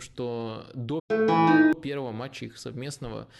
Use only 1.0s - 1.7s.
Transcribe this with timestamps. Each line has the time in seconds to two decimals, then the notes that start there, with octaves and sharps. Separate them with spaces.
1.10 A3
1.28 E3
1.47 D#4